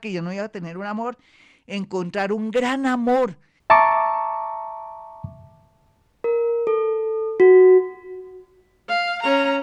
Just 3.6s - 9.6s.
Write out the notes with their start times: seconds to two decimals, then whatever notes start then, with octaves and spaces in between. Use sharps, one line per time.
3.70 E5 A5 A#5 C#6 D6
6.24 A#4
6.67 A4
7.40 F#4
8.89 F5
9.23 C#4 A#5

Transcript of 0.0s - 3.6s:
que ya no iba a tener un amor, encontrar un gran amor.